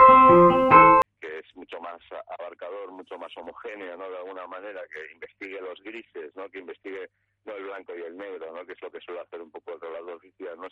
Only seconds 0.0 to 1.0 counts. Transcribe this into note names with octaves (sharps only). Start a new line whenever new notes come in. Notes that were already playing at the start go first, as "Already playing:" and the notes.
Already playing: C5 E5
C4
F3
C4
E3 A4 C5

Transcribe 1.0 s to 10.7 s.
que es mucho más abarcador, mucho más homogéneo, ¿no? De alguna manera, que investigue los grises, ¿no? Que investigue no el blanco y el negro, ¿no? Que es lo que suele hacer un poco el relato oficial, ¿no?